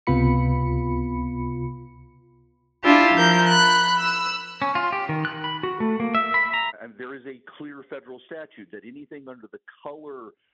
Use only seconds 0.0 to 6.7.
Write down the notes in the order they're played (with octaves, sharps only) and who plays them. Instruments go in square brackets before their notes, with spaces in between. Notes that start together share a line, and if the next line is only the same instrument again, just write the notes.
[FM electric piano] C#2 C3 B3 F4 B5 C#7
[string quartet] D4 E4 F4 G4
F3 A#4 G6
B5 F#6
E6
[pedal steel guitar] C#4
F4
G4
D#3
F#6
B5
F#4
A3
A#3
E5
B5
A#5